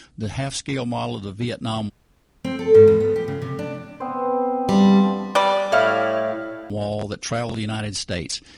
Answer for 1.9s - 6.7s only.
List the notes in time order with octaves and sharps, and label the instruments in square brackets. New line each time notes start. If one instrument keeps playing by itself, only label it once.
[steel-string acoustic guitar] C4
A4
G#2
E2
B3
G4
C#3
C3
D4
[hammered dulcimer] B3 C4 C5
[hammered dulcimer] F3 D4 F4 [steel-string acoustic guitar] G3
[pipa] G3 D5
[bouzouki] A2 E4 F5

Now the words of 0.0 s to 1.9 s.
the half-scale model of the Vietnam